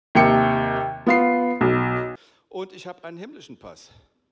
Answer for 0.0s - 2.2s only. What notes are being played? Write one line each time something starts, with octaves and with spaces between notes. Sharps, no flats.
D#2 C3 G5 C#7
B3 F4 C7
B1